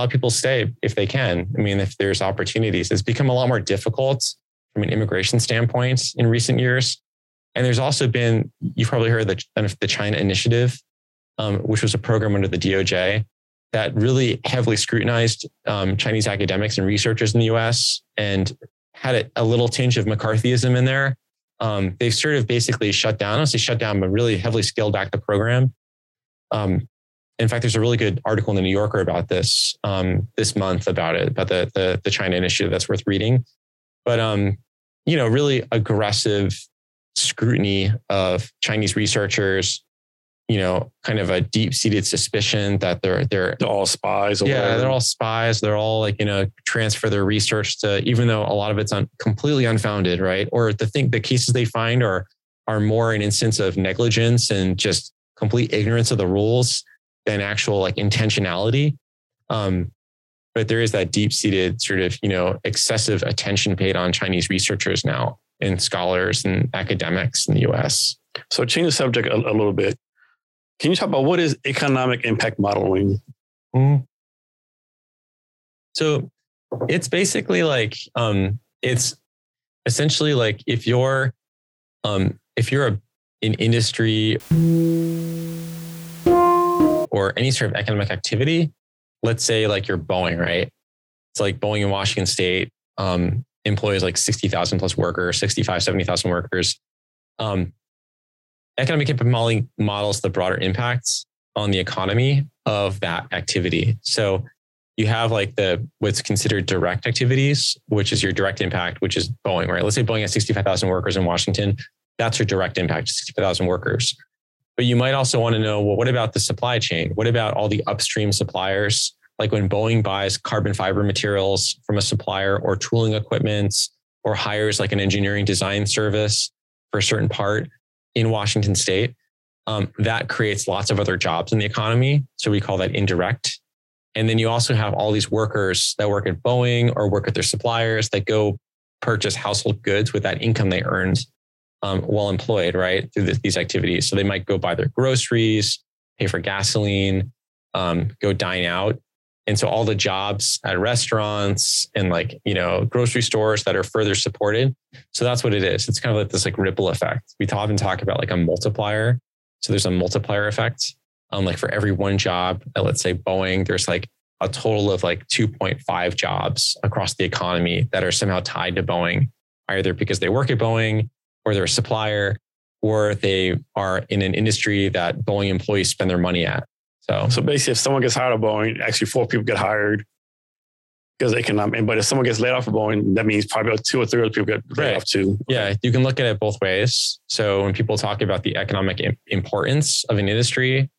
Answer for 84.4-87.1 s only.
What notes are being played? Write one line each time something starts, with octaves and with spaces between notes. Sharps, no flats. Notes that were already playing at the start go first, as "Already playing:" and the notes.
E3
F4
D#4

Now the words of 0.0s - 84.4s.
of people stay if they can. I mean, if there's opportunities, it's become a lot more difficult from an immigration standpoint in recent years. And there's also been, you've probably heard the, the China Initiative, um, which was a program under the DOJ that really heavily scrutinized um, Chinese academics and researchers in the US and had a, a little tinge of McCarthyism in there. Um, they've sort of basically shut down, I say shut down, but really heavily scaled back the program. Um, in fact, there's a really good article in the New Yorker about this um, this month about it, about the, the, the China initiative that's worth reading. But um, you know, really aggressive scrutiny of Chinese researchers, you know, kind of a deep seated suspicion that they're, they're, they're all spies. yeah, whatever. they're all spies. They're all like, you know, transfer their research to, even though a lot of it's un, completely unfounded, right? Or the thing, the cases they find are, are more an instance of negligence and just complete ignorance of the rules than actual like intentionality. Um, but there is that deep seated sort of, you know, excessive attention paid on Chinese researchers now and scholars and academics in the US. So change the subject a, a little bit. Can you talk about what is economic impact modeling? Mm. So it's basically like um, it's essentially like if you're um, if you're a, an industry